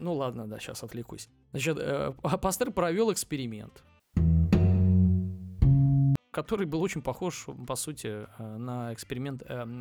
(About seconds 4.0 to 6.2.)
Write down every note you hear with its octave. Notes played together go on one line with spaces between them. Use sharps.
E2
F#2
C#3